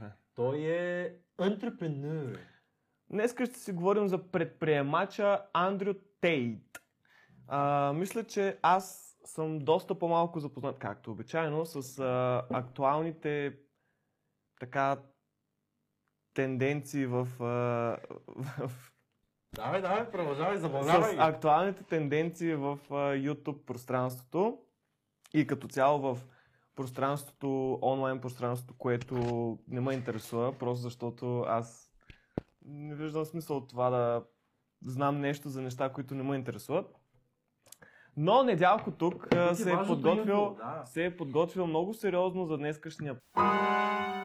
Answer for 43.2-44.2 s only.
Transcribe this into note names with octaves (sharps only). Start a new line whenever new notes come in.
G3 G#3 F#5 B5 D#6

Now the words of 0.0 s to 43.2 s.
е? Той е антрепренер. Днеска ще си говорим за предприемача Андрю Тейт. А, мисля, че аз съм доста по-малко запознат, както обичайно, с а, актуалните така тенденции в, а, в Давай, давай, продължавай, с забавлявай. ги. актуалните тенденции в а, YouTube пространството и като цяло в пространството, онлайн пространството, което не ме интересува, просто защото аз не виждам смисъл от това да знам нещо за неща, които не ме интересуват. Но Недялко тук а, е се, е подготвил, да. се е подготвил много сериозно за днескашния